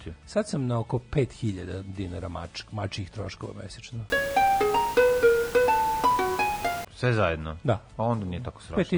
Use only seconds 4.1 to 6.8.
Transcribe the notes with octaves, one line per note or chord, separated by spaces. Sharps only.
C#5
G5
G#4
A#5
B4
A#4
B4
A5
B5
F#4
G#5
F5